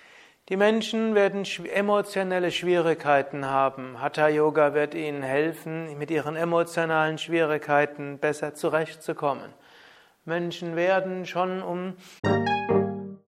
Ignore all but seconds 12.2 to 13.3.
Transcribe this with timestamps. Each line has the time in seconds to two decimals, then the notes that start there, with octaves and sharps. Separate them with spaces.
12.24 G#2 D#3 G3 A#3 A#5
12.46 G#5
12.69 G#2 D#3 G3 A#3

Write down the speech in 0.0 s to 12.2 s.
Die Menschen werden emotionelle Schwierigkeiten haben. Hatha Yoga wird ihnen helfen, mit ihren emotionalen Schwierigkeiten besser zurechtzukommen. Menschen werden schon, um